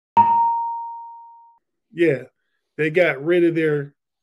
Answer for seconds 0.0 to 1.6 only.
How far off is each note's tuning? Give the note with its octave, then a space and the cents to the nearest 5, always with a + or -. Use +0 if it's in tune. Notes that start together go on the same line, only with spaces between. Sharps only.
A#5 -5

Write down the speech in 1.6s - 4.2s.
Yeah, they got rid of their